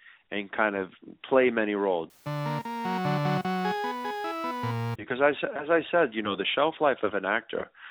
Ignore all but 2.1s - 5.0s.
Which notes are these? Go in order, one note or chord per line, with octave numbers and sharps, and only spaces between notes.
D3
A#3
A#3
F#3
D3
F#3
F#3
G#4
B3
G#4
E4
B3
A#2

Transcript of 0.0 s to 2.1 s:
and kind of play many roles.